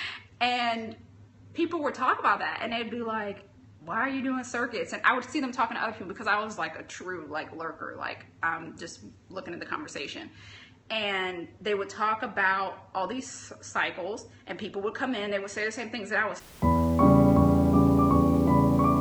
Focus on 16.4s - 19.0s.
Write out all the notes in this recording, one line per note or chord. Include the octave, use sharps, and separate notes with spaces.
E2 B5
C#3 G3 C#6
E2 C#6
C#3 G3 D6
D6
E2 C#6
C#3 G3 B5
C#6
D6